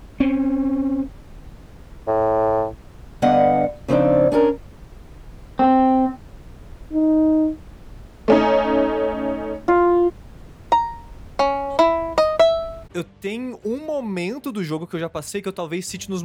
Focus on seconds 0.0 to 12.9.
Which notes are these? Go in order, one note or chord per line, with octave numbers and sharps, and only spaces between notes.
C4 C#4
A2
G2 D3 B3 D#5 F5 F#5
C#3 F3 C4 D4 D#4
C#4 D4 A4 A#4
C4
D#4
A3 C#4 D#4
F4
A#5
C#4
E4
D#5
E5